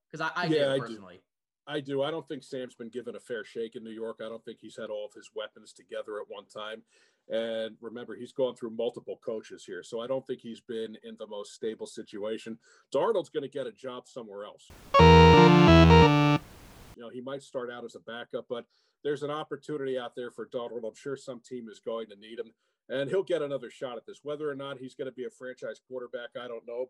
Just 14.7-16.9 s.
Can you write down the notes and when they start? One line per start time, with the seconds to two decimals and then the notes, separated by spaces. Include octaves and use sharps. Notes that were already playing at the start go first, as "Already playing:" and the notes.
14.94 C#5
14.99 E2 A#4
15.33 D3 F3
15.68 E2 E4
15.90 A#4
16.02 D3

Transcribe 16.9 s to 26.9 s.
You know, he might start out as a backup, but there's an opportunity out there for Darnold. I'm sure some team is going to need him and he'll get another shot at this. Whether or not he's going to be a franchise quarterback, I don't know.